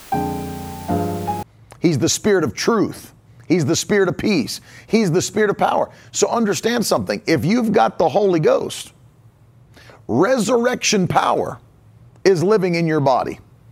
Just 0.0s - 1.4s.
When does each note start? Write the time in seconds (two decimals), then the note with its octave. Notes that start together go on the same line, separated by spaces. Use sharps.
0.12 F2 D3 G#3 G5
0.88 G2 F3 G#3 F5
1.27 G#5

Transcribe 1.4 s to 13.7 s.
He's the spirit of truth. He's the spirit of peace. He's the spirit of power. So understand something. If you've got the Holy Ghost, resurrection power is living in your body.